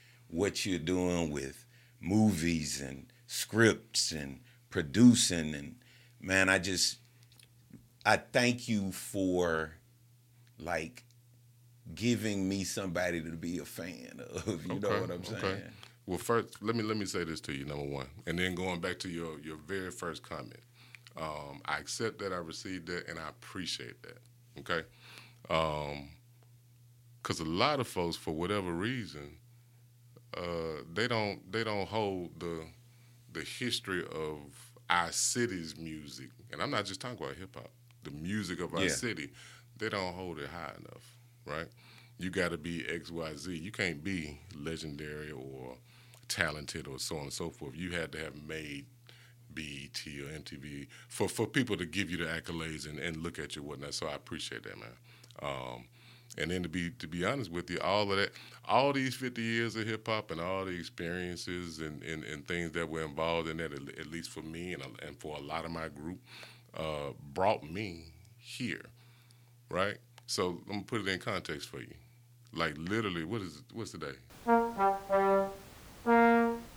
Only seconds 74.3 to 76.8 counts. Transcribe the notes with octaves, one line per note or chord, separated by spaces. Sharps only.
A#3
G3
G3
A#3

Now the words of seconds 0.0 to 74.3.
what you're doing with movies and scripts and producing. And man, I just, I thank you for like giving me somebody to be a fan of. You know what I'm saying? okay. Well, first, let me let me say this to you. Number one, and then going back to your your very first comment, um, I accept that I received that, and I appreciate that. Okay, because a lot of folks, for whatever reason, uh, they don't they don't hold the the history of our city's music, and I'm not just talking about hip hop. The music of our Yeah. city, they don't hold it high enough, right? You got to be X, Y, Z. You can't be legendary or talented or so on and so forth. You had to have made BET or MTV for, for people to give you the accolades and, and look at you and whatnot. So I appreciate that, man. Um, and then to be to be honest with you, all of that, all these 50 years of hip hop and all the experiences and, and, and things that were involved in that, at, least for me and, and for a lot of my group, uh, brought me here, right? So I'm gonna put it in context for you. Like literally, what is what's today?